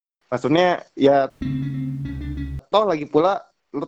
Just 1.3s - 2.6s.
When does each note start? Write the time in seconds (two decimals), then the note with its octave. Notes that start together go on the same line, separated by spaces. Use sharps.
1.41 D2 C4
1.45 C#3
1.51 C4
1.62 C#4
1.74 C4
2.05 C#2 C3 C#4
2.21 D4
2.37 C#4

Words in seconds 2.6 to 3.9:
toh lagi pula, lu